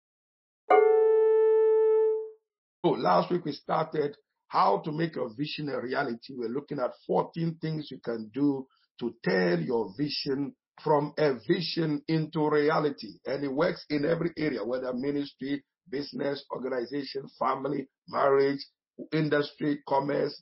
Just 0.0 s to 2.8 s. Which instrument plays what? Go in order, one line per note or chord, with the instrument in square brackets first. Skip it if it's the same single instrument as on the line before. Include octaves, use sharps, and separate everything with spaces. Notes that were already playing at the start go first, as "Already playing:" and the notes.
[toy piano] G#4 C5 F#5 [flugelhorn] A4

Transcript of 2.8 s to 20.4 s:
last week we started how to make your vision a reality. We're looking at 14 things you can do to turn your vision from a vision into reality. And it works in every area, whether ministry, business, organization, family, marriage, industry, commerce,